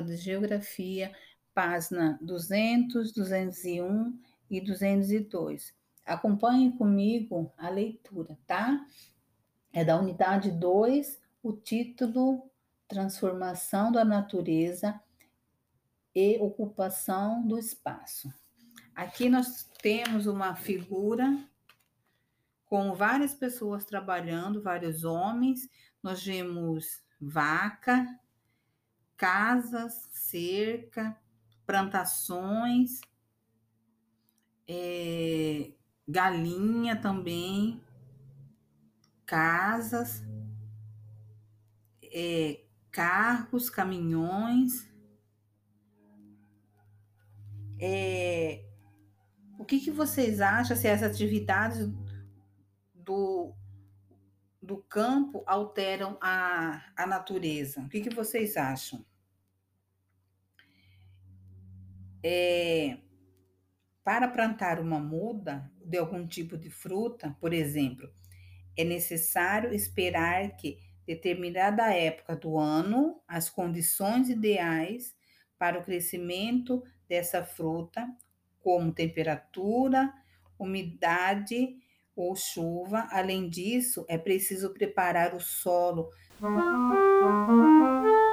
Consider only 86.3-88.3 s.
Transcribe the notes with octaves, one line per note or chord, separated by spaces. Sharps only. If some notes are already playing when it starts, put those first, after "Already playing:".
G#3
F4
B3
G4
G#3
A#3
D#4
C4
A4